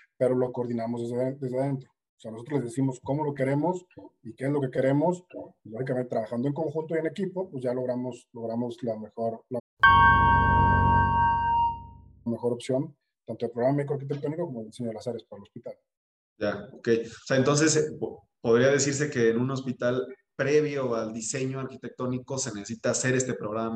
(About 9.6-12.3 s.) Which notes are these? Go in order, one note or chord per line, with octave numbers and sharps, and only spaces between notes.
F#1 C2 A#5 C#6 G6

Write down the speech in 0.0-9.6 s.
Pero lo coordinamos desde, desde adentro. O sea, nosotros les decimos cómo lo queremos y qué es lo que queremos. Y, lógicamente, trabajando en conjunto y en equipo, pues ya logramos, logramos la, mejor, la